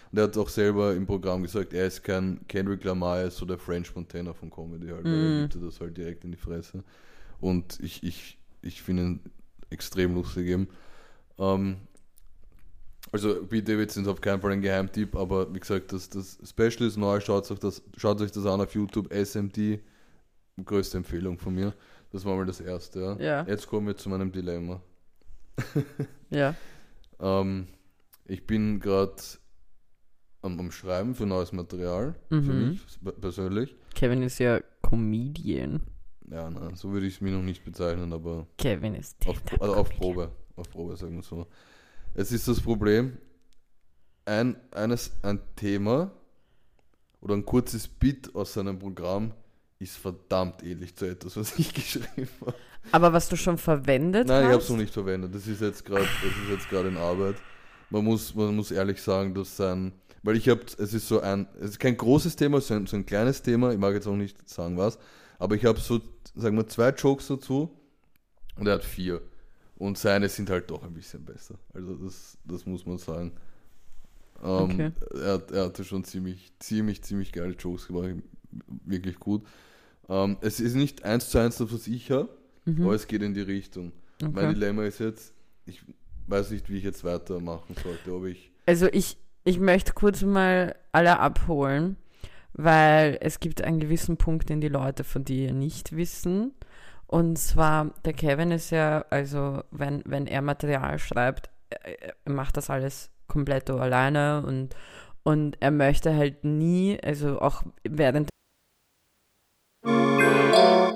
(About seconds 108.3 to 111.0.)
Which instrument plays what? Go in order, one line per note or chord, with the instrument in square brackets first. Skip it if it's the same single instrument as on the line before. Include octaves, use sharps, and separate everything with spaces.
[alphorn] C#3 [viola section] A#3 [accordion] F4 C#6 D6
[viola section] A3 G4 B4 [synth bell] G6 C7 D#7
[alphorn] F#3 [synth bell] E5 F5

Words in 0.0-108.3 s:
Und er hat auch selber im Programm gesagt, er ist kein Kendrick Lamar, er ist so der French Montana von Comedy halt. weil Er Mhm. gibt dir das halt direkt in die Fresse. Und ich, ich, ich finde ihn extrem lustig eben. Ähm, also Pete Davidson ist auf keinen Fall ein Geheimtipp, aber wie gesagt, das, das Special ist neu, schaut euch, das, schaut euch das an auf YouTube, SMD, größte Empfehlung von mir. Das war mal das erste. Ja. Ja. Jetzt kommen wir zu meinem Dilemma. Ja. Ähm, ich bin gerade am, am Schreiben für neues Material, für Mhm. mich p- persönlich. Kevin ist ja Comedian. Ja, nein, so würde ich es mir noch nicht bezeichnen, aber Kevin ist auf, also auf. Probe. Auf Probe, sagen wir so. Es ist das Problem, ein, eines, ein Thema oder ein kurzes Bit aus seinem Programm ist verdammt ähnlich zu etwas, was ich geschrieben habe. Aber was du schon verwendet Nein, ich hast? habe es noch nicht verwendet. Das ist jetzt gerade, das ist jetzt gerade in Arbeit. Man muss, man muss ehrlich sagen, dass sein, weil ich habe, es ist so ein, es ist kein großes Thema, es ist ein, so ein kleines Thema. Ich mag jetzt auch nicht sagen was, aber ich habe so, sagen wir, zwei Jokes dazu und er hat vier. Und seine sind halt doch ein bisschen besser. Also das, das muss man sagen. Ähm, Okay. er, hat- er hatte schon ziemlich, ziemlich, ziemlich geile Jokes gemacht. Wirklich gut. Ähm, es ist nicht eins zu eins das, was ich habe, aber es geht in die Richtung. Mein Mhm. Okay. Dilemma ist jetzt, ich weiß nicht, wie ich jetzt weitermachen sollte, ob ich. Also ich, ich möchte kurz mal alle abholen, weil es gibt einen gewissen Punkt, den die Leute von dir nicht wissen. Und zwar, der Kevin ist ja, also wenn, wenn er Material schreibt, er er macht das alles komplett alleine und, und er möchte halt nie, also auch während